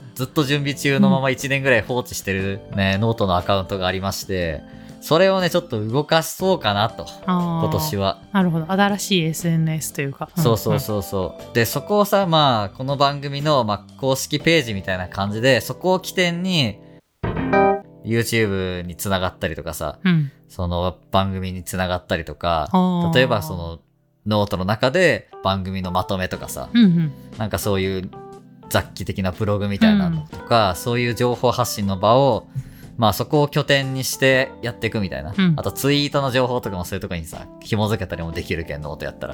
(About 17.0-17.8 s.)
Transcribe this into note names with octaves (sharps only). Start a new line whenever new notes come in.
D1 G#1 F3
D#1 E3 C4
G3 D#5 G5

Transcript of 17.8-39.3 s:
YouTube につながったりとかさ、うん。その番組につながったりとか例えばその、ノートの中で番組のまとめとかさ、うんうん。なんかそういう雑記的なブログみたいなのとか、そういう情報発信の場を、まあそこを拠点にしてやっていくみたいな。うんあとツイートの情報とかもそういうとこにさ、紐づけたりもできるけん、ノートやったら。